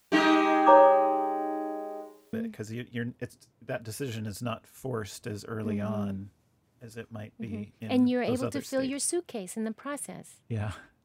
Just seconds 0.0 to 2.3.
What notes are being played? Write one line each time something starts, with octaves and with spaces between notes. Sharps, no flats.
G#3 D#4 G4
C#5 A#5 D6